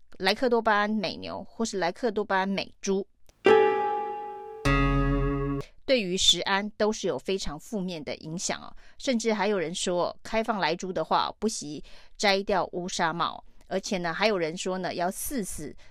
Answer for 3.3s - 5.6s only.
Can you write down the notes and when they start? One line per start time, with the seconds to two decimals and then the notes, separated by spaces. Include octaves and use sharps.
3.46 G4 A4 G#5
4.65 F1 C#3